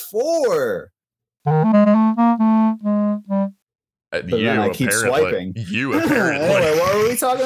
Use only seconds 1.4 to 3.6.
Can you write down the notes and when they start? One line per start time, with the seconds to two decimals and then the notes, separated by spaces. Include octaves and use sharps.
1.46 D3
1.51 D#3
1.64 A3
1.73 G#3
1.86 G#3
1.95 A3
2.17 A#3
2.39 A3
2.83 G#3
3.29 G3